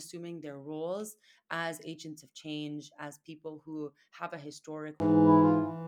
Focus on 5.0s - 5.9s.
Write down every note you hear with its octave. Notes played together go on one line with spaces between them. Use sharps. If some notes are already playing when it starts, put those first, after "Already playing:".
Already playing: G#2 E3
E4
F4
E3